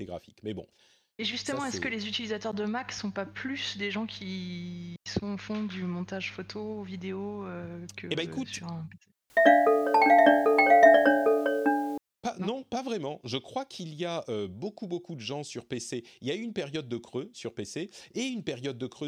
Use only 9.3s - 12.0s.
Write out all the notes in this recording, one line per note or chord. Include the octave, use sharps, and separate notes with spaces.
E5
D4 D5 F5
A4
C#5
A5
G5
D4 F5
E5
D4 D5
A4
G5
C#5 F5
D4 E5
D5
D4 C#5
A4
C#5
D4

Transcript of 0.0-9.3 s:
graphique. Mais bon. Et justement, est-ce que les utilisateurs de Mac sont pas plus des gens qui sont fond du montage photo, vidéo euh, que eh ben, écoute, sur un